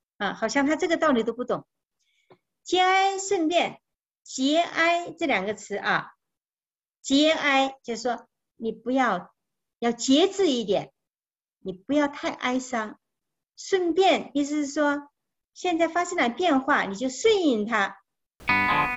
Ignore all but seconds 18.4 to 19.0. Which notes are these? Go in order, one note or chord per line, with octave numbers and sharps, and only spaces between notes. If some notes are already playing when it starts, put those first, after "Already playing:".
G2 B3
D3 F3 G#3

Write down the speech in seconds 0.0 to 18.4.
啊，好像他这个道理都不懂。节哀顺变，节哀这两个词啊，节哀就是说你不要要节制一点，你不要太哀伤。顺便意思是说。现在发生了变化，你就顺应它，